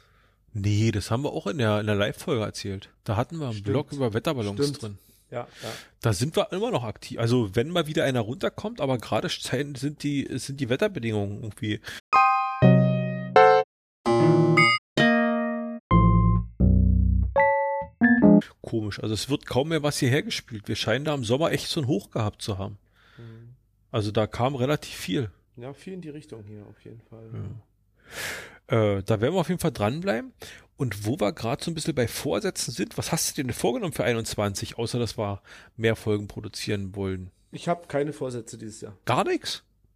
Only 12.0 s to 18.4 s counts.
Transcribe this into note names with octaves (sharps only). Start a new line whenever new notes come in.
G5 C6 D#6 D#7
C3 F#3 D#5
A4 C5 F#5
A#2 F4
D#3 E3
D#6 C7 C#7
A#3 D#5
A1 A2 F3 C6
B1 F#2
C#5 A5 B6
A#3 B3 G#6 A6
F3 G#3 D4